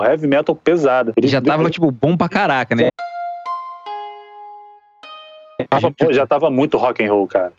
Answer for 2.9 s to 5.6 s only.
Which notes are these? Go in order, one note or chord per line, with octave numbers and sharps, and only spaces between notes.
F5
C6
G#4
D#5